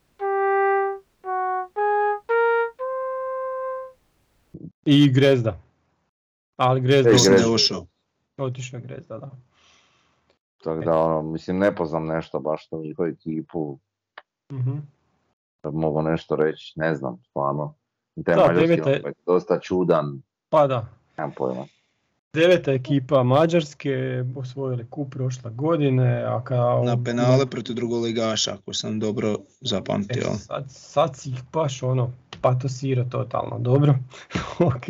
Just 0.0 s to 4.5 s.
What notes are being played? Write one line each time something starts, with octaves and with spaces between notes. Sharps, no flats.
G4
F#4
G#4
A#4
C5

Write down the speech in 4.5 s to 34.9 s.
I Grezda. Ali Grezda je ušao. Otišao Grezda, da. Tako da, ono, mislim, ne poznam nešto baš to njihovu ekipu. Mhm mogu nešto reći, ne znam, stvarno. Taj da, deveta... je dosta čudan. Pa da. Nemam pojma. Deveta ekipa Mađarske osvojili kup prošle godine, a kao... Na penale protiv drugoligaša, ako sam dobro zapamtio. E, sad, sad si ih baš ono patosira totalno, dobro. ok.